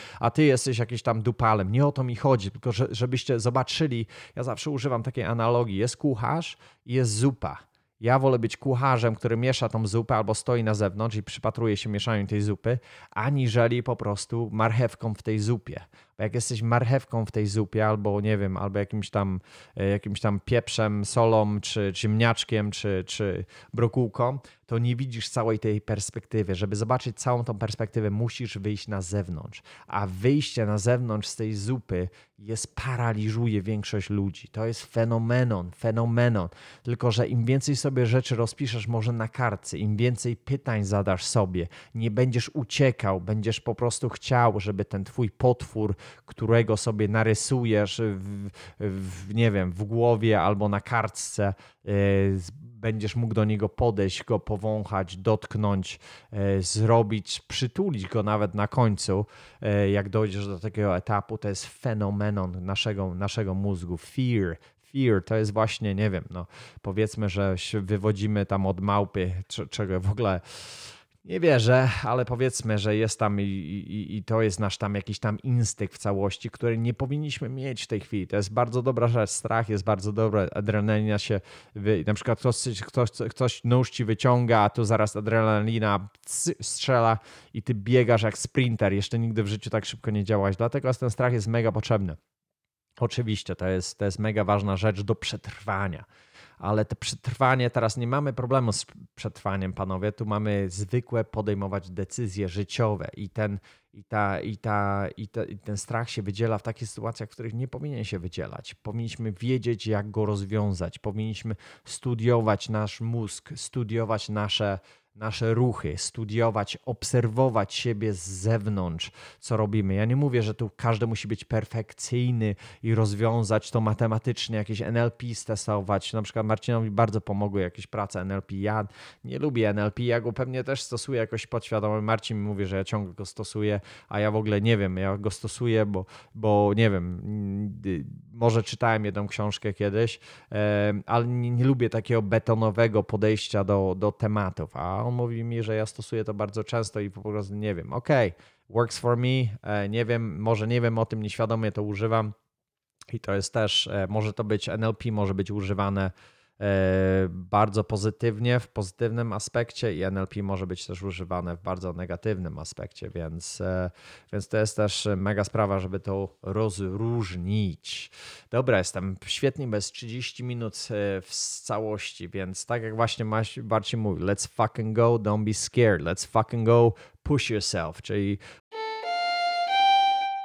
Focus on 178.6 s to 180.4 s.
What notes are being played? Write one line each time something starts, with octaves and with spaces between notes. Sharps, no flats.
A4
F5
G5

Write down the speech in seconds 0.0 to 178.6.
a ty jesteś jakiś tam dupalem. Nie o to mi chodzi, tylko że, żebyście zobaczyli, ja zawsze używam takiej analogii, jest kucharz i jest zupa. Ja wolę być kucharzem, który miesza tą zupę albo stoi na zewnątrz i przypatruje się mieszaniu tej zupy, aniżeli po prostu marchewką w tej zupie. Jak jesteś marchewką w tej zupie, albo nie wiem, albo jakimś tam, e, jakimś tam pieprzem, solą, czy ziemniaczkiem, czy, czy brokułką, to nie widzisz całej tej perspektywy. Żeby zobaczyć całą tą perspektywę, musisz wyjść na zewnątrz. A wyjście na zewnątrz z tej zupy jest paraliżuje większość ludzi. To jest fenomenon, fenomenon. Tylko, że im więcej sobie rzeczy rozpiszesz może na kartce, im więcej pytań zadasz sobie, nie będziesz uciekał, będziesz po prostu chciał, żeby ten twój potwór którego sobie narysujesz w, w, nie wiem, w głowie albo na kartce, e, będziesz mógł do niego podejść, go powąchać, dotknąć, e, zrobić, przytulić go nawet na końcu, e, jak dojdziesz do takiego etapu, to jest fenomenon naszego, naszego mózgu. Fear, fear to jest właśnie, nie wiem, no powiedzmy, że wywodzimy tam od małpy, czego w ogóle nie wierzę, ale powiedzmy, że jest tam i, i, i, to jest nasz tam jakiś tam instynkt w całości, który nie powinniśmy mieć w tej chwili. To jest bardzo dobra rzecz. Strach jest bardzo dobre. Adrenalina się, na przykład ktoś, ktoś, ktoś nóż ci wyciąga, a tu zaraz adrenalina strzela i ty biegasz jak sprinter. Jeszcze nigdy w życiu tak szybko nie działaś. Dlatego ten strach jest mega potrzebny. Oczywiście, to jest, to jest mega ważna rzecz do przetrwania ale te przetrwanie, teraz nie mamy problemu z przetrwaniem, panowie, tu mamy zwykłe podejmować decyzje życiowe i ten, i, ta, i, ta, i, ta, i ten strach się wydziela w takich sytuacjach, w których nie powinien się wydzielać. Powinniśmy wiedzieć, jak go rozwiązać, powinniśmy studiować nasz mózg, studiować nasze nasze ruchy, studiować, obserwować siebie z zewnątrz, co robimy. Ja nie mówię, że tu każdy musi być perfekcyjny i rozwiązać to matematycznie, jakieś NLP stosować. Na przykład Marcinowi bardzo pomogły jakieś prace NLP. Ja nie lubię NLP, ja go pewnie też stosuję jakoś podświadomie. Marcin mi mówi, że ja ciągle go stosuję, a ja w ogóle nie wiem, ja go stosuję, bo, bo nie wiem, może czytałem jedną książkę kiedyś, ale nie, nie lubię takiego betonowego podejścia do, do tematów, a on mówi mi, że ja stosuję to bardzo często i po prostu nie wiem. Ok, works for me, e, nie wiem, może nie wiem o tym, nieświadomie to używam i to jest też, e, może to być NLP, może być używane bardzo pozytywnie, w pozytywnym aspekcie i NLP może być też używane w bardzo negatywnym aspekcie, więc, e, więc to jest też mega sprawa, żeby to rozróżnić. Dobra, jestem świetnie bez 30 minut e, w całości, więc tak jak właśnie Marcin mówi, let's fucking go, don't be scared, let's fucking go, push yourself, czyli